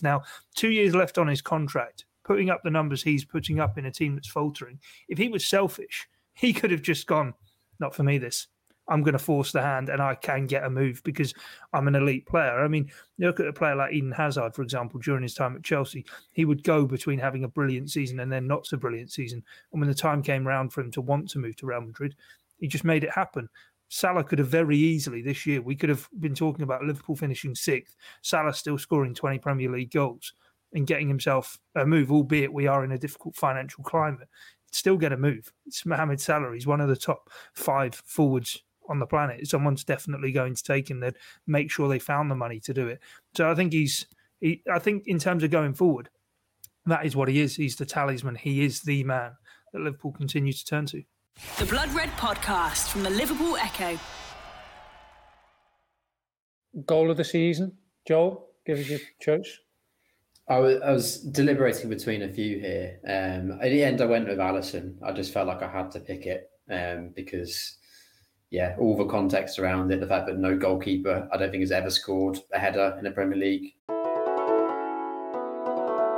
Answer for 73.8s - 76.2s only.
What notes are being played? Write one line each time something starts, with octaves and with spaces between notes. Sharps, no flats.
E4 A4
F#4 B4
E4 A4
C#4 F#4
A4 C#5
E4 A4
E4
C#4
B3
B3
F#3
A3
A3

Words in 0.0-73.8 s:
Now, two years left on his contract, putting up the numbers he's putting up in a team that's faltering. If he was selfish, he could have just gone, not for me, this. I'm going to force the hand and I can get a move because I'm an elite player. I mean, look at a player like Eden Hazard, for example, during his time at Chelsea. He would go between having a brilliant season and then not so brilliant season. And when the time came around for him to want to move to Real Madrid, he just made it happen. Salah could have very easily this year, we could have been talking about Liverpool finishing sixth, Salah still scoring 20 Premier League goals and getting himself a move, albeit we are in a difficult financial climate. Still get a move. It's Mohamed Salah. He's one of the top five forwards on the planet. Someone's definitely going to take him. They'd make sure they found the money to do it. So I think he's. He, I think in terms of going forward, that is what he is. He's the talisman. He is the man that Liverpool continue to turn to. The Blood Red Podcast from the Liverpool Echo. Goal of the season, Joel. Give us your choice. I was, I was deliberating between a few here. Um, at the end, I went with Alisson. I just felt like I had to pick it um, because yeah, all the context around it, the fact that no goalkeeper, I don't think has ever scored a header in the Premier League.